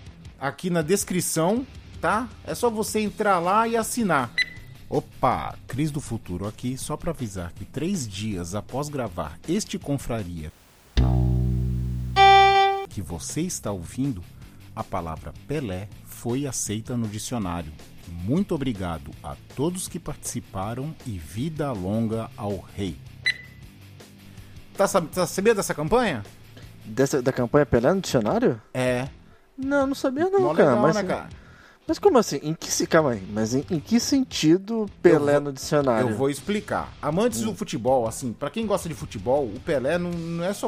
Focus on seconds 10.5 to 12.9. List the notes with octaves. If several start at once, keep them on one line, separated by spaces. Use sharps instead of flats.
B1
G4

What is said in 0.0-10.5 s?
aqui na descrição, tá? É só você entrar lá e assinar. Opa, Cris do Futuro aqui, só para avisar que três dias após gravar este confraria